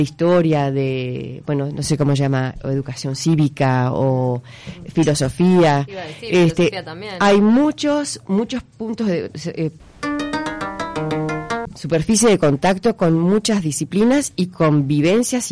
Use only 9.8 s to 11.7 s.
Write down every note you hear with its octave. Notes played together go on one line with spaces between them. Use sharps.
D4
D#5
D#4
G#3
G3
E4
D#3
D#3
F4
A#3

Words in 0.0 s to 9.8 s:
historia, de, bueno, no sé cómo se llama, o educación cívica o filosofía. Iba a decir, Este, filosofía también. hay muchos, muchos puntos de eh,